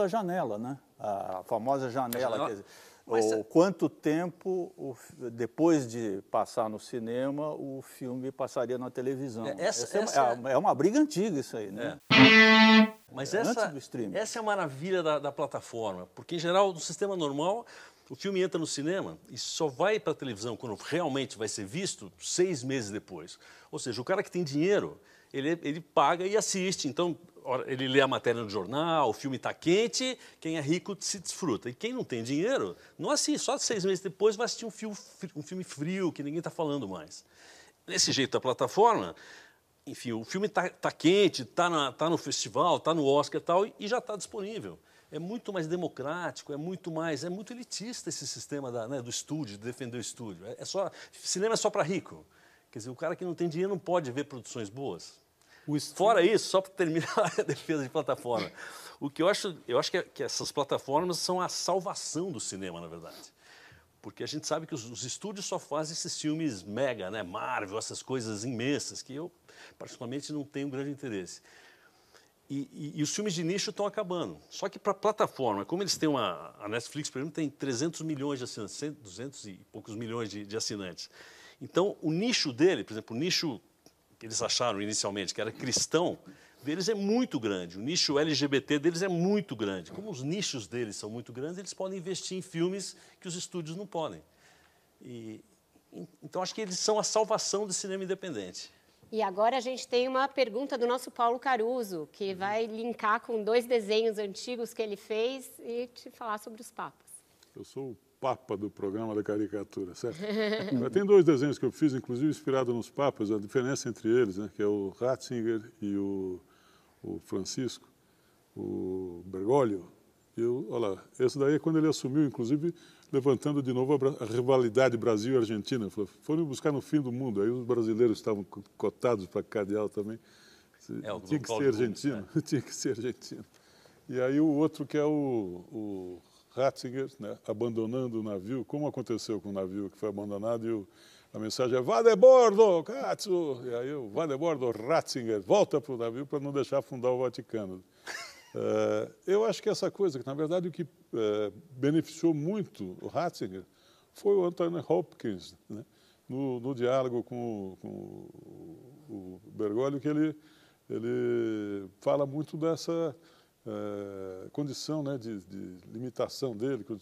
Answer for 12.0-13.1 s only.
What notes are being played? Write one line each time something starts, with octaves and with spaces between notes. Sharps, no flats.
A3
C3
A3